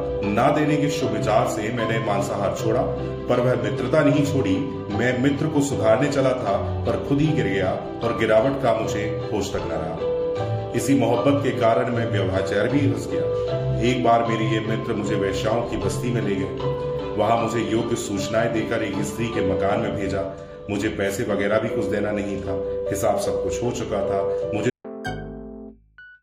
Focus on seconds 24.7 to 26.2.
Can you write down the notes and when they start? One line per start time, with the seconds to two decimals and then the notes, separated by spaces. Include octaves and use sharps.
24.84 A3 C4 G4
25.05 G#1 F#5 G6
25.98 F#6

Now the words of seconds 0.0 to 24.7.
ना देने के शुभ विचार से मैंने मांसाहार छोड़ा, पर वह मित्रता नहीं छोड़ी। मैं मित्र को सुधारने चला था, पर खुद ही गिर गया और गिरावट का मुझे होश तक न रहा। इसी मोहब्बत के कारण मैं व्यवहाचार भी घुस गया। एक बार मेरे ये मित्र मुझे वैश्याओं की बस्ती में ले गए। वहाँ मुझे योग्य सूचनाएँ देकर एक स्त्री के मकान में भेजा। मुझे पैसे वगैरह भी कुछ देना नहीं था। हिसाब सब कुछ हो चुका था। मुझे